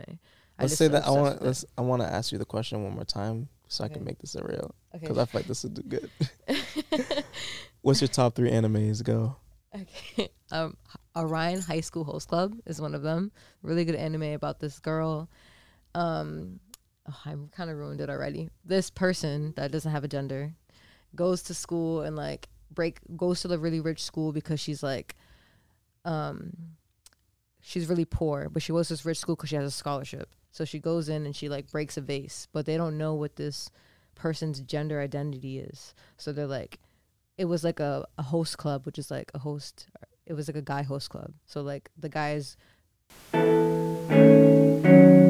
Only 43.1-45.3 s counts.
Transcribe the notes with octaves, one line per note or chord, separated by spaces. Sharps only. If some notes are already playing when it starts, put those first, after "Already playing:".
E3 B3 E4 A4
D#2 D#3 A3 C#4 G#4
D#3 F#3 C#4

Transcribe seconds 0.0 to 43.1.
I Let's just say that I want. Let's. I want to ask you the question one more time so I can make this a real. Okay. Because I feel like this would do good. What's your top three animes go? Okay. Um, Ouran High School Host Club is one of them. Really good anime about this girl. Um, oh, I kind of ruined it already. This person that doesn't have a gender goes to school and like break goes to the really rich school because she's like, um, she's really poor, but she goes to this rich school because she has a scholarship. So she goes in and she like breaks a vase, but they don't know what this person's gender identity is. So they're like, it was like a, a host club, which is like a host. It was like a guy host club. So like the guys